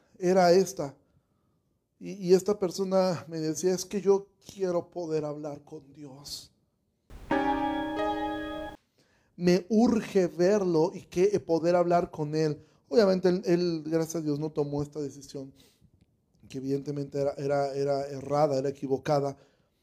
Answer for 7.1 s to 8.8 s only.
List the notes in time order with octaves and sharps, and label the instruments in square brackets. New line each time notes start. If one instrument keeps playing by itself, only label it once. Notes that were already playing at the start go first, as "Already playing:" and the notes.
[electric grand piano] C#4 G4 [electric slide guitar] D#4 C#5 D5 [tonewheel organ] G#5
[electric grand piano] G#4 D#5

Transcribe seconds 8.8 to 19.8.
Me urge verlo y que poder hablar con Él. Obviamente él, gracias a Dios, no tomó esta decisión, que evidentemente era, era, era errada, era equivocada.